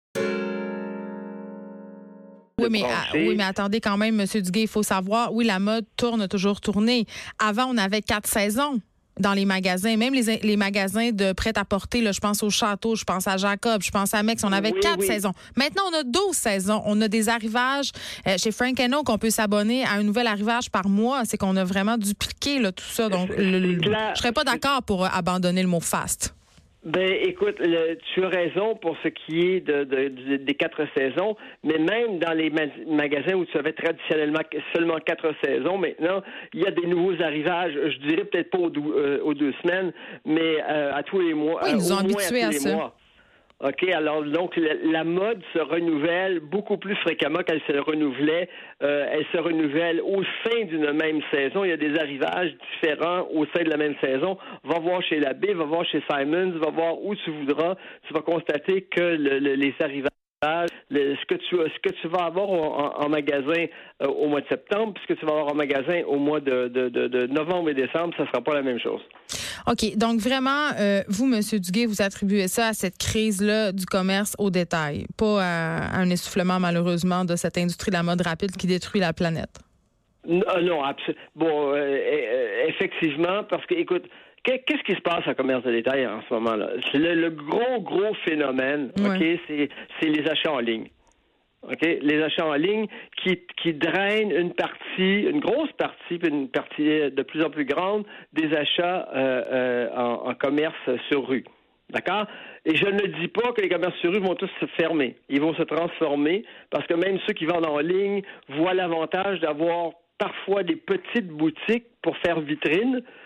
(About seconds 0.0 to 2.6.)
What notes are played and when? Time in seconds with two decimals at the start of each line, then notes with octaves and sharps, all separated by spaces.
0.15 F#3 G#3 C#4 A4 A#4